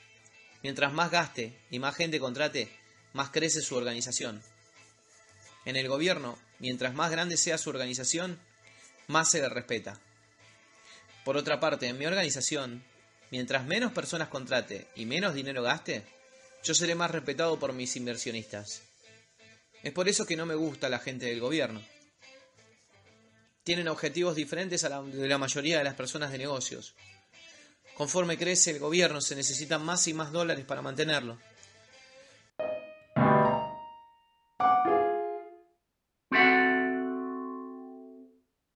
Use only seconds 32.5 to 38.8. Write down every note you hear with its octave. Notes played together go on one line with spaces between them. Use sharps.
D#5
D2 B2 G3
A#5
F#5 D6
F4 G#4
C4 F#4 A4 E5 F#5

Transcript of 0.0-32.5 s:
Mientras más gaste y más gente contrate, más crece su organización. En el gobierno, mientras más grande sea su organización, más se le respeta. Por otra parte, en mi organización, mientras menos personas contrate y menos dinero gaste, yo seré más respetado por mis inversionistas. Es por eso que no me gusta la gente del gobierno. Tienen objetivos diferentes a la de la mayoría de las personas de negocios. Conforme crece el gobierno se necesitan más y más dólares para mantenerlo.